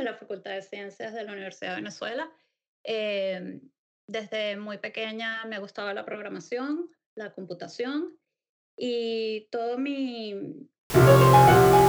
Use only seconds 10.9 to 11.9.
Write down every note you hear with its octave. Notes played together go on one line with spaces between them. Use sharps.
C2 C3 F3
C#5
C5
G#5
C2 C3 F3 F#5
G#5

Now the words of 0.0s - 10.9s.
la Facultad de Ciencias de la Universidad de Venezuela. Em, desde muy pequeña me gustaba la programación, la computación y todo mi,